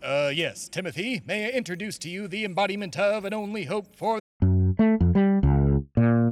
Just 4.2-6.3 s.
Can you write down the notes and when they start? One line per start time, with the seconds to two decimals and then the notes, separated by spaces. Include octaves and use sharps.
4.42 F#2
4.79 A3
5.00 F2
5.15 G3
5.43 C#2
5.97 A#2